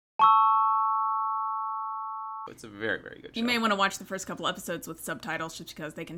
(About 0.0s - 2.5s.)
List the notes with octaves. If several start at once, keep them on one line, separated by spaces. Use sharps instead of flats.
A5 C#6 E6